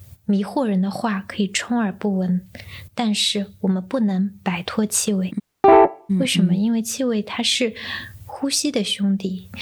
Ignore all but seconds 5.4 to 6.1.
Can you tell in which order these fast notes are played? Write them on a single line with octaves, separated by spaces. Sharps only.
G4 E4 A4